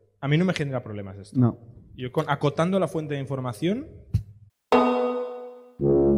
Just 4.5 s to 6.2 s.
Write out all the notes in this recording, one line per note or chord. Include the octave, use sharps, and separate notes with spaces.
B3
C#2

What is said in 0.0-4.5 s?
A mí no me genera problemas esto. No. Yo con, acotando la fuente de información,